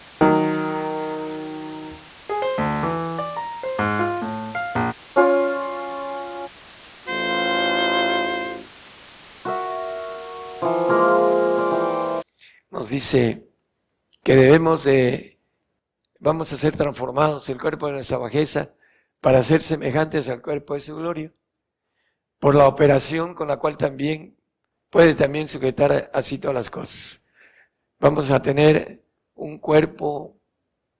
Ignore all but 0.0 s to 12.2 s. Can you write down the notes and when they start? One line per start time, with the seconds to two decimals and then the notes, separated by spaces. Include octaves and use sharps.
0.21 D#3 F#3
2.29 G#4
2.42 C5
2.58 D2
2.83 E3
3.18 D5
3.37 A#5
3.63 C5
3.79 G#2
3.99 F4
4.22 A2
4.55 F5
4.75 A#1
5.16 C#4 F4 C#5 D5
7.08 A1 F4 C5
9.45 F#4 A#4 E5
10.62 E3 F3
10.88 G#3 A#3 F4 G#4
11.58 C5 D5
11.71 E3 G5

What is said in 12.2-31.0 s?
nos dice que debemos de, vamos a ser transformados el cuerpo de nuestra bajeza para ser semejantes al cuerpo de su gloria, por la operación con la cual también puede también sujetar así todas las cosas. Vamos a tener un cuerpo